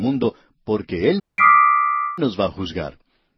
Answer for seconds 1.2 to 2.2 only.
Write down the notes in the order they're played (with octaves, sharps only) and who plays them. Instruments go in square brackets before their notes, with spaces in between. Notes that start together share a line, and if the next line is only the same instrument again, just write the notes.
[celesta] D6 D#6 F6 B6 C7 D7